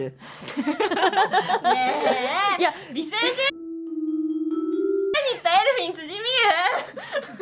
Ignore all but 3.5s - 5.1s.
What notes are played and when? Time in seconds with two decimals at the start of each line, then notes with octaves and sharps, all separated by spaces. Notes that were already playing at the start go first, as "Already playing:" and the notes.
Already playing: E4
3.87 D#4
4.08 E4
4.30 E4
4.51 E4 F#4
4.72 F4 G4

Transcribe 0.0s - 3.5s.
ねえ。いや美声中に